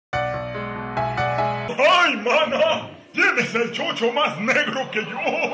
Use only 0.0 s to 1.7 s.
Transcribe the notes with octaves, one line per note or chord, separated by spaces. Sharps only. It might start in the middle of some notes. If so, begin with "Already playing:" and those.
B1 D5 F#5
B1
G#3
B2
B1 E5 G#5
B1 D5 F#5
G#3 E5 G#5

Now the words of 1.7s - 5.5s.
¡Ay, mana! Tienes el chocho más negro que yo.